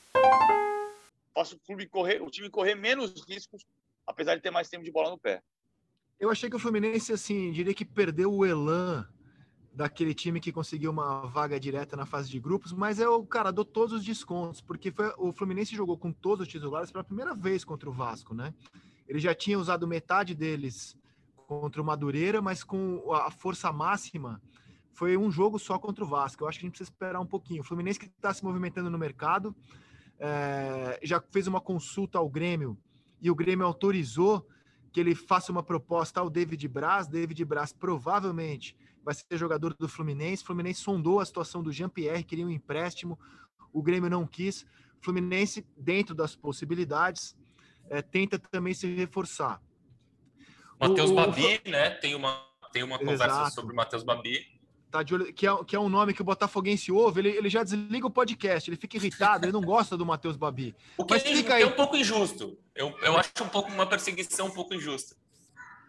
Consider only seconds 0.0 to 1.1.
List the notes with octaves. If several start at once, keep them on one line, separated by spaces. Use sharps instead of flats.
C5
G5
C6
A5
G#4